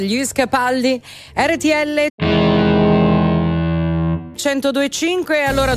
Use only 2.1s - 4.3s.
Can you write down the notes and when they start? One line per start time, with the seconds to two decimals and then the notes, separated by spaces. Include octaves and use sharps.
2.22 E2 C3 D#3 E3 G#3